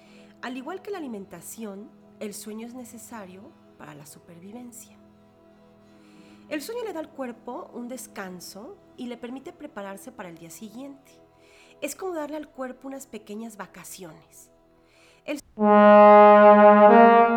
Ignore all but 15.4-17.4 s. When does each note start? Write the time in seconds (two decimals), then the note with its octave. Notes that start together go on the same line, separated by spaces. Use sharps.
15.60 G#3
16.89 A#3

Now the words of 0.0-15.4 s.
Al igual que la alimentación, el sueño es necesario para la supervivencia. El sueño le da al cuerpo un descanso y le permite prepararse para el día siguiente. Es como darle al cuerpo unas pequeñas vacaciones. El